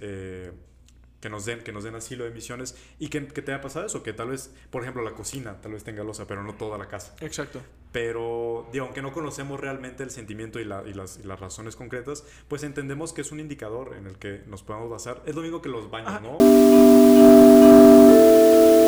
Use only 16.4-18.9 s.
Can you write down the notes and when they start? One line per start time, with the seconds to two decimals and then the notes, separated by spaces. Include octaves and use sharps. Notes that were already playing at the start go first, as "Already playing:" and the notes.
Already playing: B3 D4 G4 E5
16.70 B3 D4 G4 E5
17.16 B3 D4 G4 E5
17.62 B3 D4 G4 E5
18.07 E4 A4 E5
18.53 E4 A4 E5